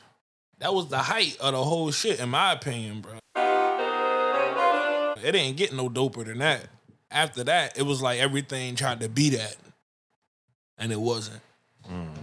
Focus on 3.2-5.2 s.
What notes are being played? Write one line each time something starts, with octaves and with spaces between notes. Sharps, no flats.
B3 D#4 F4 G4
B3 D#4 G#4 A#4 C5
C3 C#4
F4 B4
D4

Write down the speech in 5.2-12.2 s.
It ain't getting no doper than that. After that, it was like everything tried to be that, and it wasn't.